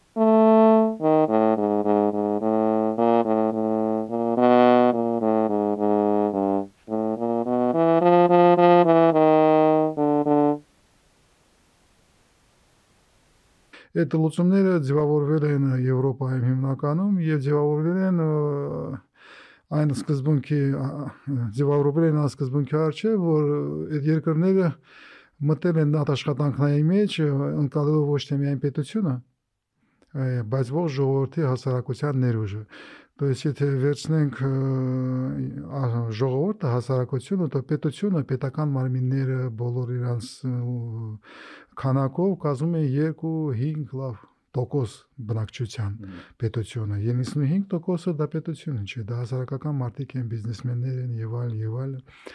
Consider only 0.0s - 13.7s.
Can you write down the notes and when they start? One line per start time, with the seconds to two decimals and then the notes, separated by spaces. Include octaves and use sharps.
0.18 A3
1.02 D#3
1.29 A2
1.58 G#2
1.85 G#2
2.13 G#2
2.41 A2
2.98 A#2
3.25 A2
3.53 A2
4.09 A#2
4.37 B2
4.93 A#2
5.21 A2
5.49 G#2
5.78 G#2
6.33 G2
6.89 A2
7.18 A#2
7.46 B2
7.74 E3
8.01 F3
8.29 F3
8.57 F3
8.85 E3
9.13 D#3
9.97 D3
10.26 D3